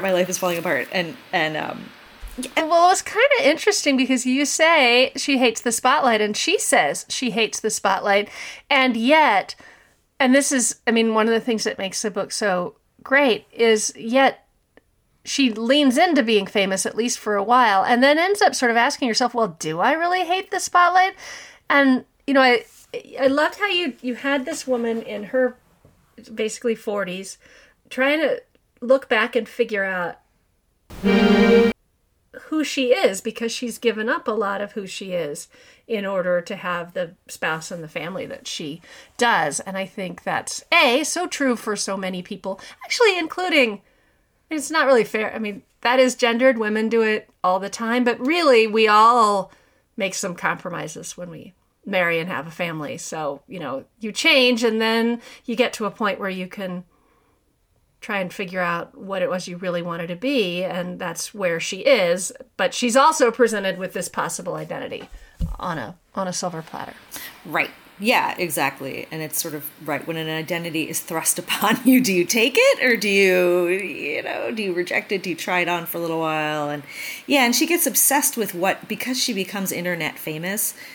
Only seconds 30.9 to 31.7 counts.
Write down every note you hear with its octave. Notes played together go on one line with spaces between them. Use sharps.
G3 G#3 A#3 A#4 G5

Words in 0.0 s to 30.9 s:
My life is falling apart. And, and, um, Well, it's kind of interesting because you say she hates the spotlight, and she says she hates the spotlight, and yet, and this is, I mean, one of the things that makes the book so great is yet she leans into being famous at least for a while, and then ends up sort of asking herself, "Well, do I really hate the spotlight?" And you know, I I loved how you you had this woman in her basically forties trying to look back and figure out